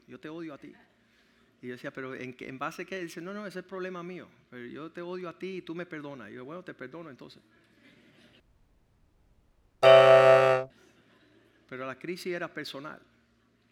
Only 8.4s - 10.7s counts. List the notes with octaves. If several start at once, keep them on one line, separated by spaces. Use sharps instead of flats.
C3 C#5 E5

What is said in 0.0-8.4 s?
yo te odio a ti. Y yo decía, ¿pero en, base a qué? Dice, no, no, ese es el problema mío. Pero yo te odio a ti y tú me perdonas. Y yo, bueno, te perdono entonces.